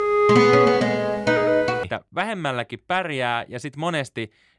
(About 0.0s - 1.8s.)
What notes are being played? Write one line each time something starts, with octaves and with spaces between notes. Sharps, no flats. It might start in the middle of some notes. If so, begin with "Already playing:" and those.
Already playing: G#4
G#3
B3
C#4
B3
G#3
D#4 B4
G#4
B4
F#4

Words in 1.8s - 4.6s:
että vähemmälläkin pärjää ja sitten monesti